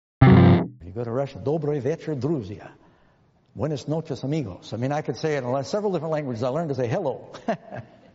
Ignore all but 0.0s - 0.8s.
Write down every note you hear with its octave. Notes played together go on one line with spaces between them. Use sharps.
G2 C3 F3 F#3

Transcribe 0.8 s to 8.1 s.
if you go to Russia, Dobroy Večer Druzia. Buenos noches, amigos. I mean, I could say it in several different languages. I learned to say hello.